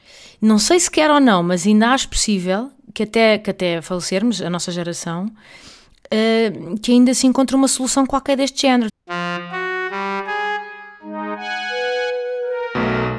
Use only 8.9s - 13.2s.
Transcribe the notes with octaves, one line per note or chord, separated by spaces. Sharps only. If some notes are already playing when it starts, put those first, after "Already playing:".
F3
F#4
G3
G#4
G#3 D#4
F#5 G#5
B4
A#4
B1 B2 A3